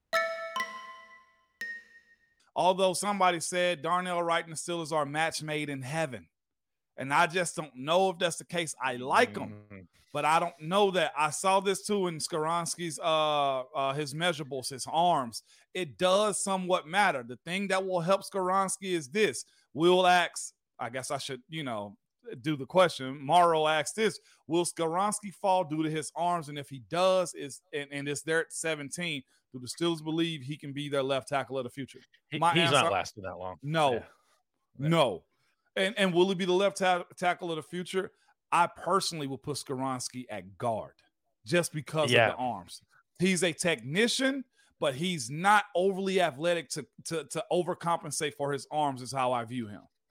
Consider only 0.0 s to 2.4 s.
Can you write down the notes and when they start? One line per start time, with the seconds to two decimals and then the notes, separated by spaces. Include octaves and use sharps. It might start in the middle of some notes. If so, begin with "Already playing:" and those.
0.13 E5 E6 A6 C#7
0.56 C6 B6
1.61 A#6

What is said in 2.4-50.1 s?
Although somebody said Darnell Wright and the Steelers are match made in heaven. And I just don't know if that's the case. I like them, Mhm. but I don't know that. I saw this too in Skoronski's uh, uh his measurables, his arms. It does somewhat matter. The thing that will help Skoronski is this. We'll ask, I guess I should, you know, do the question. Morrow asks this: Will Skoronski fall due to his arms? And if he does, is and, and it's there at 17, do the Steelers believe he can be their left tackle of the future? He- My he's answer- not lasting that long. No, Yeah. no. And and will he be the left ta- tackle of the future? I personally will put Skoronski at guard just because Yeah. of the arms. He's a technician, but he's not overly athletic to, to to overcompensate for his arms. Is how I view him.